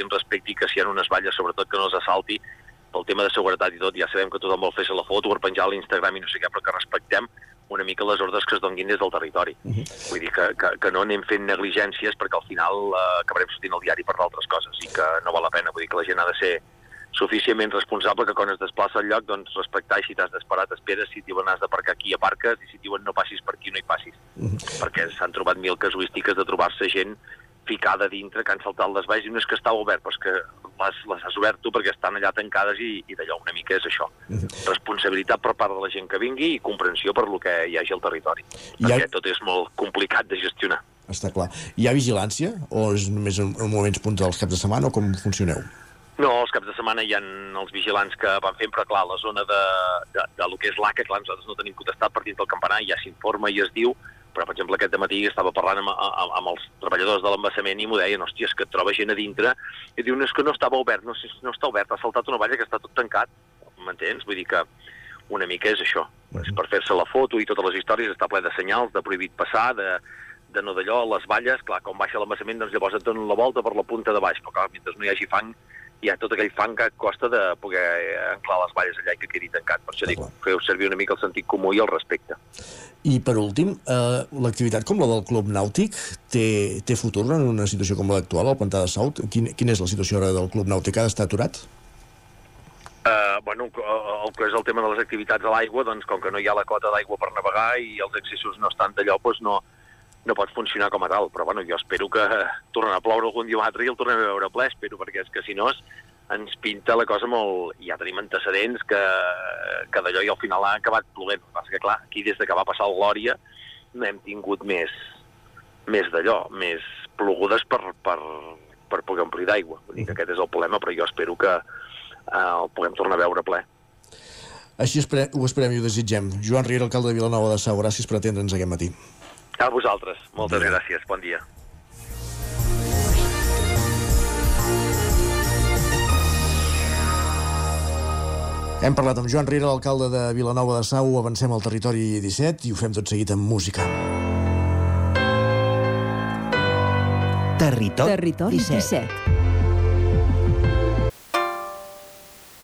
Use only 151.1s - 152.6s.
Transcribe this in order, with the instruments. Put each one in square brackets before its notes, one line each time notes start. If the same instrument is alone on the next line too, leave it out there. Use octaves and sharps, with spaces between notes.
[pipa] G3 F4 D5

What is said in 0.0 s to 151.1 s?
gent respecti que si hi ha unes valles, sobretot que no els assalti, pel tema de seguretat i tot, ja sabem que tothom vol fer-se la foto per penjar a l'Instagram i no sé què, però que respectem una mica les ordres que es donguin des del territori. Uh -huh. Vull dir que, que, que no anem fent negligències perquè al final eh, acabarem sortint al diari per d'altres coses i que no val la pena. Vull dir que la gent ha de ser suficientment responsable que quan es desplaça al lloc doncs respectar i si t'has d'esperar t'esperes, si et diuen has d'aparcar aquí aparques i si et diuen no passis per aquí no hi passis Mhm. -huh. perquè s'han trobat mil casuístiques de trobar-se gent ficada dintre que han saltat les valls i no és que estava obert però és que les, les has obert tu perquè estan allà tancades i, i d'allò una mica és això Mhm. -huh. responsabilitat per part de la gent que vingui i comprensió per lo que hi hagi al territori I perquè ha... tot és molt complicat de gestionar Està clar. Hi ha vigilància o és només en, en moments puntuals caps de setmana o com funcioneu? No, els caps de setmana hi ha els vigilants que van fent, però clar, la zona de, de, de lo que és l'ACA, clar, nosaltres no tenim potestat per dins del campanar, ja s'informa i es diu, Però, per exemple, aquest matí estava parlant amb, amb, amb els treballadors de l'embassament i m'ho deien, hòstia, és que et troba gent a dintre i diuen, és que no estava obert, no, no està obert, ha saltat una valla que està tot tancat, m'entens? Vull dir que una mica és això, és per fer-se la foto i totes les històries, està ple de senyals, de prohibit passar, de, de no d'allò, les valles, clar, quan baixa l'embassament, doncs llavors et donen la volta per la punta de baix, però clar, mentre no hi hagi fang, hi ha tot aquell fang que costa de poder anclar les valles allà i que quedi tancat. Per això dic, feu servir una mica el sentit comú i el respecte. I per últim, eh, l'activitat com la del Club Nàutic té, té futur en una situació com l'actual, al Pantà de Saut? Quin, quina és la situació ara del Club Nàutic? Ha d'estar aturat? Uh, bueno, el que és el tema de les activitats a l'aigua, doncs com que no hi ha la cota d'aigua per navegar i els accessos no estan d'allò, doncs no, no pot funcionar com a tal. Però bueno, jo espero que tornarà a ploure algun dia i el tornem a veure ple, espero, perquè és que si no ens pinta la cosa molt... Ja tenim antecedents que, que d'allò i al final ha acabat plovent. El que passa que, clar, aquí des de que va passar el Glòria no hem tingut més, més d'allò, més plogudes per, per, per poder omplir d'aigua. Vull dir que aquest és el problema, però jo espero que eh, el puguem tornar a veure ple. Així ho esperem i ho desitgem. Joan Riera, alcalde de Vilanova de Sau, gràcies per atendre'ns aquest matí. A vosaltres. Moltes bon gràcies. Bon dia. Hem parlat amb Joan Riera, l'alcalde de Vilanova de Sau. Avancem al territori 17 i ho fem tot seguit amb música. Territori, Territori 17. 17.